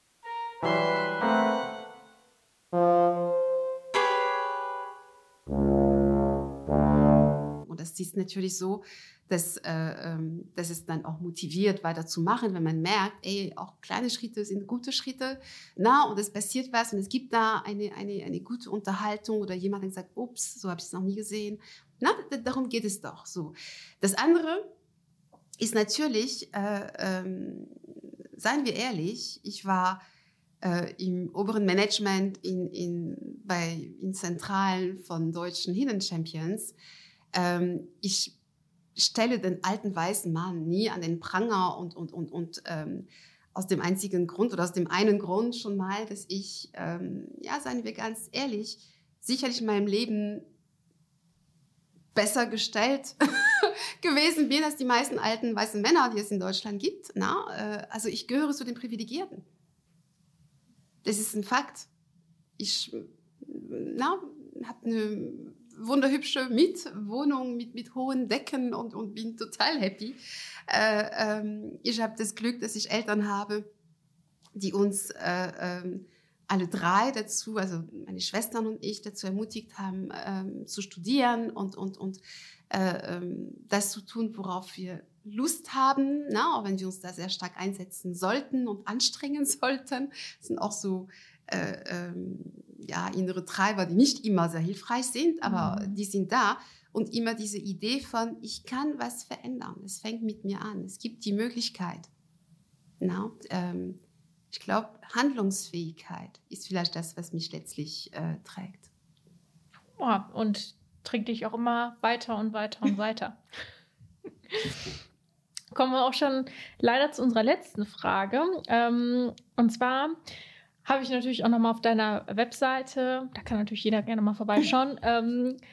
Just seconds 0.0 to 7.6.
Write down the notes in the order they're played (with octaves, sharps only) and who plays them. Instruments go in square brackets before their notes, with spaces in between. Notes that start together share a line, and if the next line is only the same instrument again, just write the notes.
[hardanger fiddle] A#4 [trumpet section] A#5
[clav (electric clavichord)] E3 F#3 G3 [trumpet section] B4 [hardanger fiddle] E5 C6
[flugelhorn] A3 [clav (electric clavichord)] A#3 C4 [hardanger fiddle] F#5
[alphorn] F3
C5
[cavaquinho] G4 G#4 B4 C#5
[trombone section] C#2
D2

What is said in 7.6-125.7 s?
Und das ist natürlich so, dass, äh, ähm, dass es dann auch motiviert, weiterzumachen, wenn man merkt, ey, auch kleine Schritte sind gute Schritte, na, und es passiert was und es gibt da eine, eine, eine gute Unterhaltung oder jemand, der sagt, ups, so habe ich es noch nie gesehen. Na, darum geht es doch so. Das andere ist natürlich, äh, ähm, seien wir ehrlich, ich war äh, im oberen Management in, in, bei, in Zentralen von deutschen Hidden Champions. Ähm, ich stelle den alten weißen Mann nie an den Pranger und, und, und, und ähm, aus dem einzigen Grund oder aus dem einen Grund schon mal, dass ich, ähm, ja, seien wir ganz ehrlich, sicherlich in meinem Leben besser gestellt gewesen bin als die meisten alten weißen Männer, die es in Deutschland gibt. Na? Äh, also ich gehöre zu den Privilegierten. Das ist ein Fakt. Ich na, habe eine wunderhübsche Mietwohnung mit, mit hohen Decken und, und bin total happy. Äh, ähm, ich habe das Glück, dass ich Eltern habe, die uns äh, äh, alle drei dazu, also meine Schwestern und ich, dazu ermutigt haben, ähm, zu studieren und, und, und äh, ähm, das zu tun, worauf wir Lust haben, na, auch wenn wir uns da sehr stark einsetzen sollten und anstrengen sollten. Das sind auch so äh, ähm, ja, innere Treiber, die nicht immer sehr hilfreich sind, aber mhm. die sind da. Und immer diese Idee von, ich kann was verändern. Es fängt mit mir an. Es gibt die Möglichkeit. Na, ähm, ich glaube, Handlungsfähigkeit ist vielleicht das, was mich letztlich äh, trägt. Ja, und trägt dich auch immer weiter und weiter und weiter. Kommen wir auch schon leider zu unserer letzten Frage. Ähm, und zwar habe ich natürlich auch noch mal auf deiner Webseite, da kann natürlich jeder gerne mal vorbeischauen, ähm,